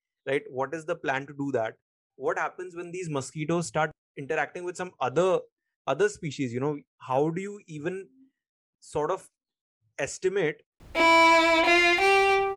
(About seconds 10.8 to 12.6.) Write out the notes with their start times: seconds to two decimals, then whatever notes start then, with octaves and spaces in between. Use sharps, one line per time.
10.97 E4
11.66 F4
12.01 G4